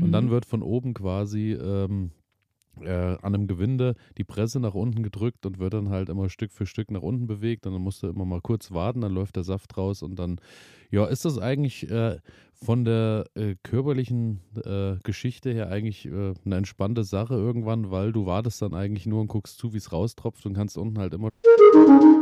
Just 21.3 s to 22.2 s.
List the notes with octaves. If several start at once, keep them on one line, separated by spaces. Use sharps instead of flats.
A#4
G#4
D#4
C#4
D#4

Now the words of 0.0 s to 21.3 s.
und dann wird von oben quasi ähm, äh, an einem Gewinde die Presse nach unten gedrückt und wird dann halt immer Stück für Stück nach unten bewegt und dann musst du immer mal kurz warten, dann läuft der Saft raus und dann, ja, ist das eigentlich äh, von der äh, körperlichen äh, Geschichte her eigentlich äh, eine entspannte Sache irgendwann, weil du wartest dann eigentlich nur und guckst zu, wie es raustropft und kannst unten halt immer